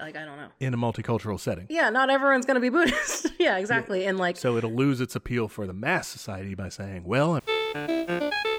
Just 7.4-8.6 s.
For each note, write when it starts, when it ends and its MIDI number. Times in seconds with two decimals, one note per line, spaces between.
7.48 7.71 69
7.74 7.88 50
7.88 8.01 64
8.08 8.20 53
8.20 8.31 62
8.31 8.44 80
8.45 8.56 69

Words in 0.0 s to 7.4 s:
Like, I don't know. in a multicultural setting. Yeah. Not everyone's going to be Buddhist. yeah. Exactly. And like, So it'll lose its appeal for the mass society by saying, well, I